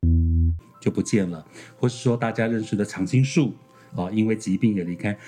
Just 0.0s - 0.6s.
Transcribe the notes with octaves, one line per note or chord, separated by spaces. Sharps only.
E2